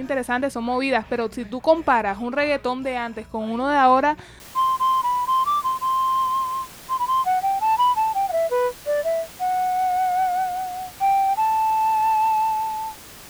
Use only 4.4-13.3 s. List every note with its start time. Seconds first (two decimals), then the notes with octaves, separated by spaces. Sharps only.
4.56 C6
4.80 C6
5.03 B5
5.27 C6
5.46 D6
5.64 C6
5.81 C6
6.89 C6
6.99 B5
7.08 C6
7.26 F#5
7.42 G5
7.61 A5
7.78 B5
7.96 A5
8.15 G5
8.29 F#5
8.33 E5
8.51 B4
8.86 D5
9.04 E5
9.40 F#5
11.01 G5
11.37 A5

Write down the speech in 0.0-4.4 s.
interesantes, son movidas, pero si tú comparas un reggaetón de antes con uno de ahora,